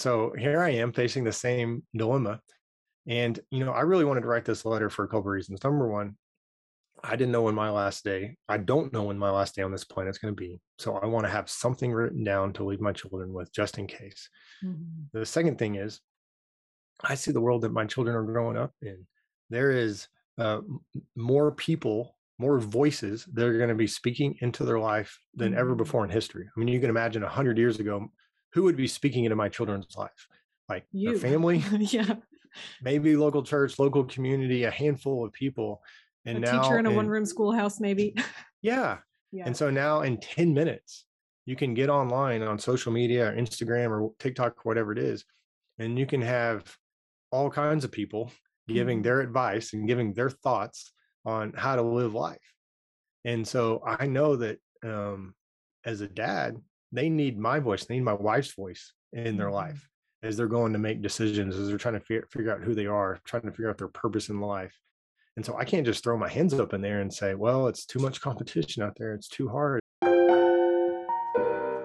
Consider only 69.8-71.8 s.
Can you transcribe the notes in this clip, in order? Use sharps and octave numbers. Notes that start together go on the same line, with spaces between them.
F4 C5 G5 G6
F#5 A5 F#6
A#5
C2 A#4 B4